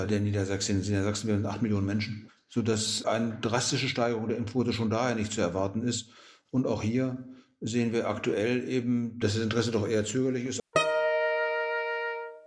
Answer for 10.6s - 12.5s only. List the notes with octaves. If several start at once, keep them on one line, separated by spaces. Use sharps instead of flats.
A#4 D#5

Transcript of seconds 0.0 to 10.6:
der Niedersachsen. In Niedersachsen wären acht Millionen Menschen, sodass eine drastische Steigerung der Impfquote schon daher nicht zu erwarten ist. Und auch hier sehen wir aktuell eben, dass das Interesse doch eher zögerlich ist.